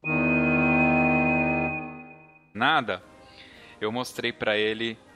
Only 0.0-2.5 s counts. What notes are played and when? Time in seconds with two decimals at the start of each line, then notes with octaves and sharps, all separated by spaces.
0.05 E2 D#3 D#7